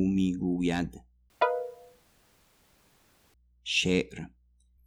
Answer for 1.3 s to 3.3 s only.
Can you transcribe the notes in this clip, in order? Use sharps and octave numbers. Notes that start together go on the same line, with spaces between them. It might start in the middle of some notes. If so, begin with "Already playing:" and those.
A#4 B4 D#5 F5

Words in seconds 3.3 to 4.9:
شعر